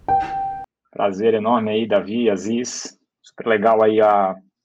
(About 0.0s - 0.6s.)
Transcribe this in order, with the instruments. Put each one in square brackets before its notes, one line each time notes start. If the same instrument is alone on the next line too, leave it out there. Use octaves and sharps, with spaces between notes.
[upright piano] G5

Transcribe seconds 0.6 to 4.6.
Prazer enorme aí, Davi, Aziz. Super legal aí a,